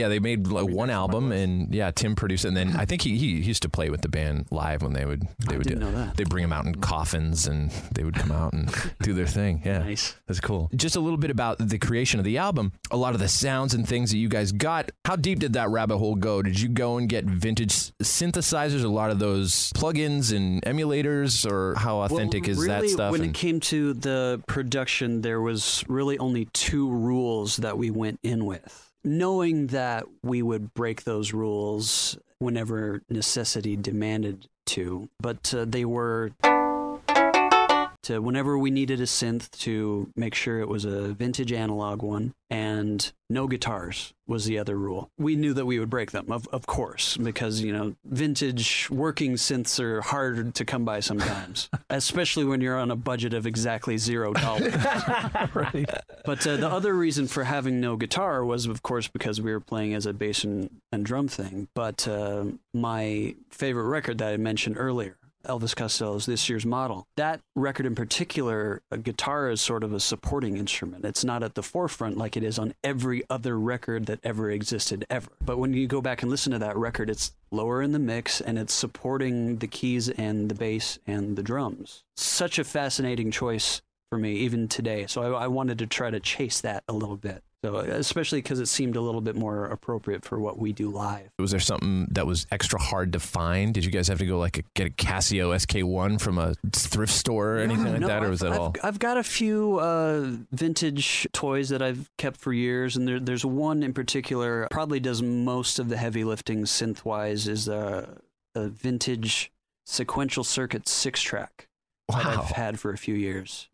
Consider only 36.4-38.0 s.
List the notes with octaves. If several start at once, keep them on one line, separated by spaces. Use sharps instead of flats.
B3 D4
D4
C#4 E4
D4 F#4
F#4 A4
D4 F#4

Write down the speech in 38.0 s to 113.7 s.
to whenever we needed a synth to make sure it was a vintage analog one and no guitars was the other rule. We knew that we would break them, of, of course, because, you know, vintage working synths are hard to come by sometimes, especially when you're on a budget of exactly zero dollars. But uh, the other reason for having no guitar was, of course, because we were playing as a bass and, and drum thing. But uh, my favorite record that I mentioned earlier, Elvis Costello's This Year's Model, that record in particular, guitar is sort of a supporting instrument. It's not at the forefront like it is on every other record that ever existed ever. But when you go back and listen to that record, it's lower in the mix and it's supporting the keys and the bass and the drums. Such a fascinating choice for me even today. So I, I wanted to try to chase that a little bit. So especially because it seemed a little bit more appropriate for what we do live. was there something that was extra hard to find? Did you guys have to go like get a Casio SK1 from a thrift store or anything like No, that, or I've- was that I've, all? I've got a few uh, vintage toys that I've kept for years, and there, there's one in particular probably does most of the heavy lifting synth wise. Is a, a vintage sequential circuit Six-Trak. That I've had for a few years.